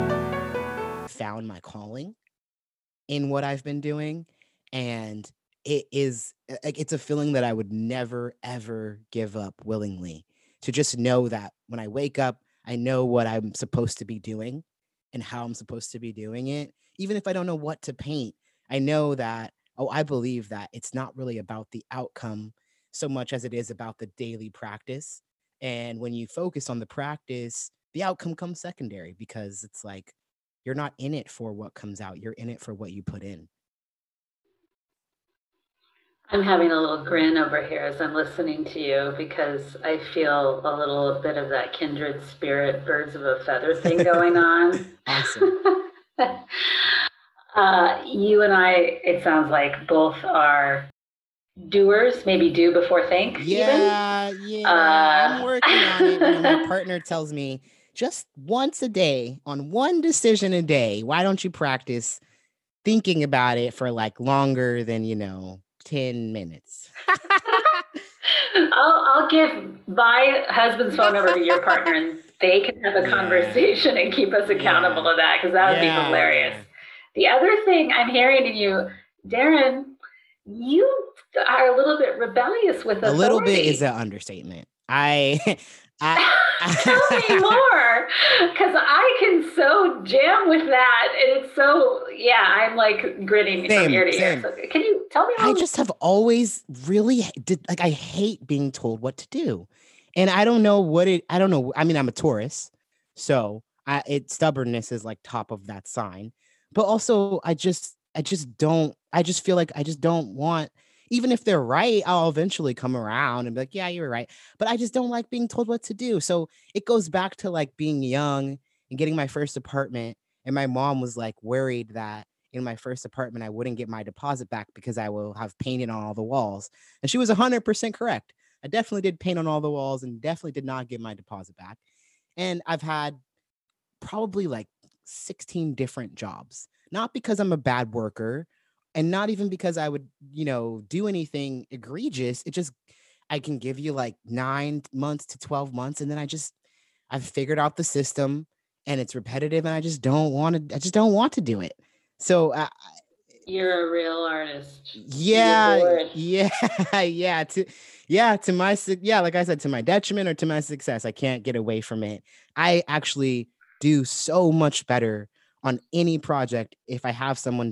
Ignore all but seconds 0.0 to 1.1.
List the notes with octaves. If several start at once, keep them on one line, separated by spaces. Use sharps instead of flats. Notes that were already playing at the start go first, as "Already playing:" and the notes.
Already playing: E2 B2 F#3 A3
D5
C#5
B4
A4